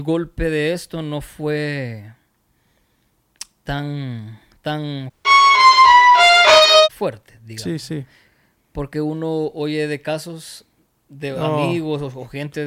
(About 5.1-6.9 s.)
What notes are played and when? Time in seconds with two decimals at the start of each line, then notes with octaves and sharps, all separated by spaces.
5.26 C#6
5.57 C6
5.87 B5
6.17 F5
6.46 D#5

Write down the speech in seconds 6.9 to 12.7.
fuerte, digamos. Sí, sí. Porque uno oye de casos de Oh. amigos o, o gente